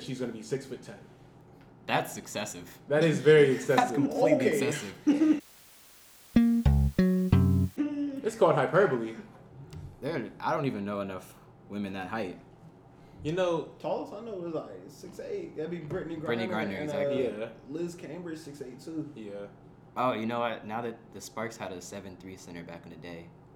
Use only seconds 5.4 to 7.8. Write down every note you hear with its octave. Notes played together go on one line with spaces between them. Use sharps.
A#3
C#2
F#3
F#2 C3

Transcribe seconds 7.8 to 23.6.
it's called hyperbole. There, I don't even know enough women that height. You know, Tallest I know is like six eight. That'd be Brittney Griner. Brittney Griner, and, exactly. Uh, Yeah. Liz Cambage six eight too. yeah. Oh, you know what? Now that the Sparks had a seven three center back in the day,